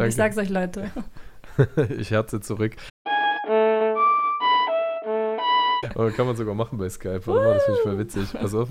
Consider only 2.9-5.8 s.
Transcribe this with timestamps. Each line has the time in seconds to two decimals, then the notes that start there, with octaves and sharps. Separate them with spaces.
3.08 G#5
3.47 A3
3.97 D6
4.42 B5
4.70 E5
5.05 A3
5.41 B5